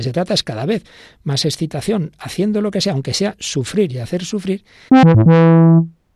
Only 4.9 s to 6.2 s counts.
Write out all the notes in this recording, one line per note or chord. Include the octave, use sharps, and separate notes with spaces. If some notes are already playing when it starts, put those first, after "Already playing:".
C4
E3
A2
E3